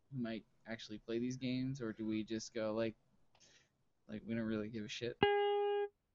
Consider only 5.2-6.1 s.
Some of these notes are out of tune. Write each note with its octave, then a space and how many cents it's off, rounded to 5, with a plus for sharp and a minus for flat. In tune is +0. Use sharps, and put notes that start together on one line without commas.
G#4 -30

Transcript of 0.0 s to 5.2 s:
who might actually play these games, or do we just go like like we don't really give a shit?